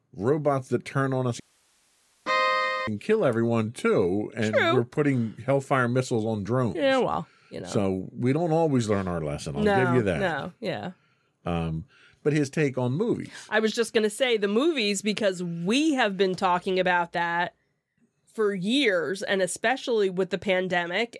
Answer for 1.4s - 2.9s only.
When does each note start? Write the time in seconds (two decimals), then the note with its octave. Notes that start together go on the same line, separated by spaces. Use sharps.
2.27 C5 D#5